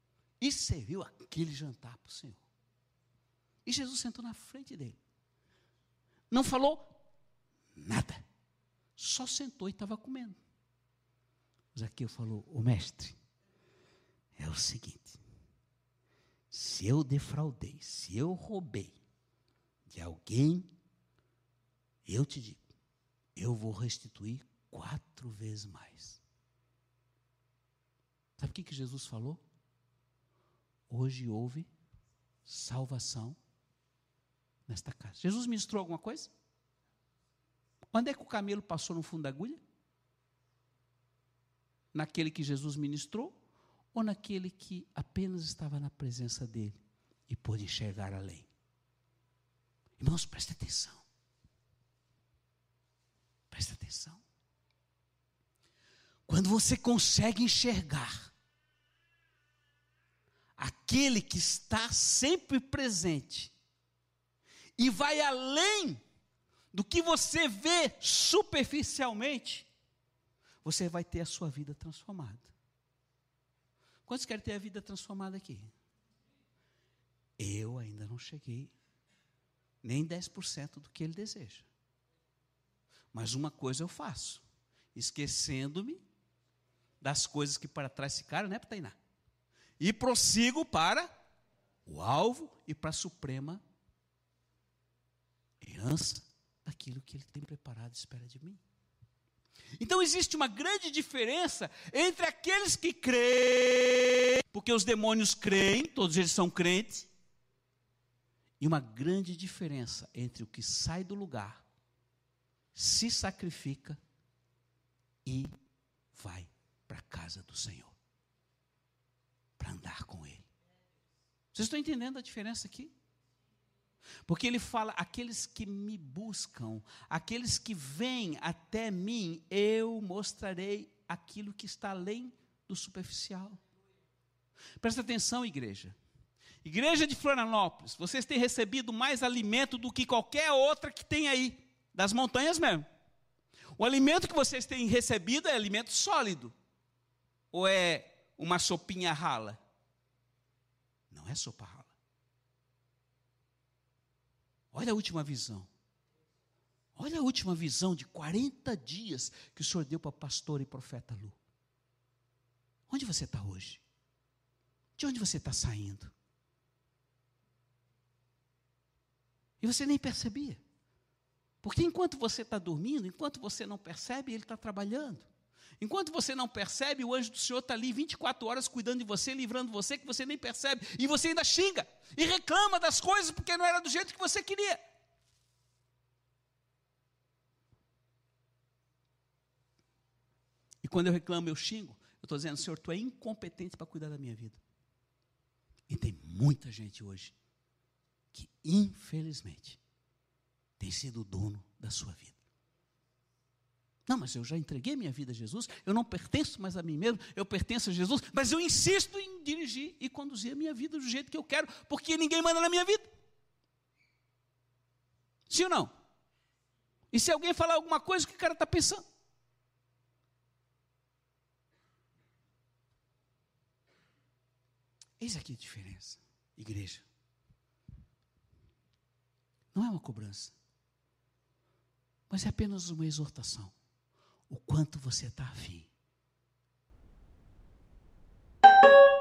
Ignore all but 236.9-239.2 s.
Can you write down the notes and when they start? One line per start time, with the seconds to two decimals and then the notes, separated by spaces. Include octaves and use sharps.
238.64 G5
238.83 C#5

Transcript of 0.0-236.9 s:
e serviu aquele jantar para o Senhor. E Jesus sentou na frente dele. Não falou Nada. Só sentou e estava comendo. Zaqueu falou: O mestre, é o seguinte: se eu defraudei, se eu roubei de alguém, eu te digo, eu vou restituir quatro vezes mais. Sabe o que, que Jesus falou? Hoje houve salvação nesta casa. Jesus ministrou alguma coisa? Onde é que o camelo passou no fundo da agulha? Naquele que Jesus ministrou ou naquele que apenas estava na presença dele e pôde enxergar além? Irmãos, preste atenção. Preste atenção. Quando você consegue enxergar aquele que está sempre presente e vai além do que você vê superficialmente, você vai ter a sua vida transformada. Quantos querem ter a vida transformada aqui? Eu ainda não cheguei nem 10% do que ele deseja. Mas uma coisa eu faço, esquecendo-me das coisas que para trás ficaram, né, Tainá? E prossigo para o alvo e para a suprema herança daquilo que Ele tem preparado e espera de mim. Então existe uma grande diferença entre aqueles que creem, porque os demônios creem, todos eles são crentes, e uma grande diferença entre o que sai do lugar, se sacrifica e vai para a casa do Senhor, para andar com Ele. Vocês estão entendendo a diferença aqui? Porque ele fala: aqueles que me buscam, aqueles que vêm até mim, eu mostrarei aquilo que está além do superficial. Presta atenção, igreja. Igreja de Florianópolis, vocês têm recebido mais alimento do que qualquer outra que tem aí, das montanhas mesmo. O alimento que vocês têm recebido é alimento sólido. Ou é uma sopinha rala? Não é sopa rala. Olha a última visão. Olha a última visão de 40 dias que o Senhor deu para pastor e profeta Lu. Onde você está hoje? De onde você está saindo? E você nem percebia. Porque enquanto você está dormindo, enquanto você não percebe, ele está trabalhando. Enquanto você não percebe, o anjo do Senhor está ali 24 horas cuidando de você, livrando você, que você nem percebe. E você ainda xinga e reclama das coisas porque não era do jeito que você queria. E quando eu reclamo, eu xingo, eu estou dizendo, Senhor, tu é incompetente para cuidar da minha vida. E tem muita gente hoje que, infelizmente, tem sido dono da sua vida. Não, mas eu já entreguei minha vida a Jesus, eu não pertenço mais a mim mesmo, eu pertenço a Jesus, mas eu insisto em dirigir e conduzir a minha vida do jeito que eu quero, porque ninguém manda na minha vida. Sim ou não? E se alguém falar alguma coisa, o que o cara está pensando? Eis aqui a diferença, igreja. Não é uma cobrança, mas é apenas uma exortação o quanto você está afim